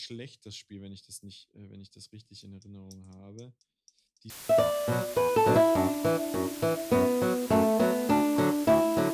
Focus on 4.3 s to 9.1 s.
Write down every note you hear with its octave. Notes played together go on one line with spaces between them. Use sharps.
E5
E2 D5
B2 F#3
E2 B4
A4
B2 F#3 D4
E4
F#2 D4
E3
F#2
E3
F#2 B3
F#3
F#2 A3
F#3 B3
D2 D4
D3 F#3
D2 E4
D3 F#3